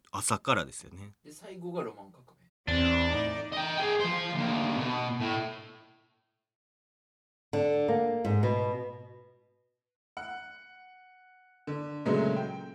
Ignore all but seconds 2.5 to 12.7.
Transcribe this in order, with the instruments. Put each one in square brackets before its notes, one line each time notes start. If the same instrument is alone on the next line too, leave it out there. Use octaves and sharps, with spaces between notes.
[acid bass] E2 [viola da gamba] C4 [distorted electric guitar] D4
[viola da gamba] A2 D#4 D5
[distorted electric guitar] D#5 G5
G#4 G5
F3 C5
D2 A#3
B2
A2
[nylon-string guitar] D3
A#3
G#2
B2
[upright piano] F#5
D3
A#2 C#3 F#3 G#3 A3
G5